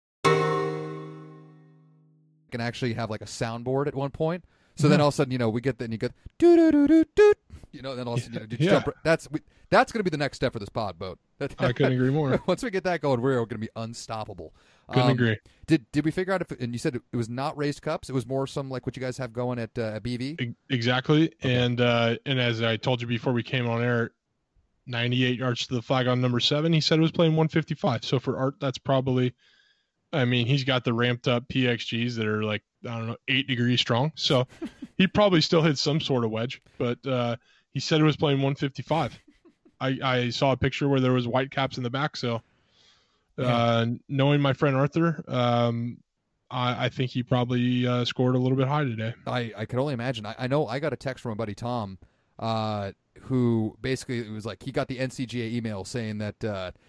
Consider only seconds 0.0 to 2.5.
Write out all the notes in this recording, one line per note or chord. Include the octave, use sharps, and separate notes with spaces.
D#3 C4 F#4 G4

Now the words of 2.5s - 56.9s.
can actually have like a soundboard at one point. So then all of a sudden, you know, we get the and you get doo doo doo doo doo. You know, then all of a sudden, you know, you Yeah. jump, that's we, that's going to be the next step for this pod boat. I couldn't agree more. Once we get that going, we're going to be unstoppable. Couldn't Um, agree. Did did we figure out if? And you said it was not raised cups. It was more some like what you guys have going at uh, at BV. Exactly. And uh, and as I told you before we came on air, 98 yards to the flag on number seven. He said it was playing 155. So for Art, that's probably. I mean, he's got the ramped up PXGs that are like I don't know eight degrees strong. So he probably still hit some sort of wedge, but uh, he said it was playing 155. I, I saw a picture where there was white caps in the back. So uh, knowing my friend Arthur, um, I, I think he probably uh, scored a little bit high today. I, I can only imagine. I, I know I got a text from my buddy Tom, uh, who basically it was like he got the NCGA email saying that uh,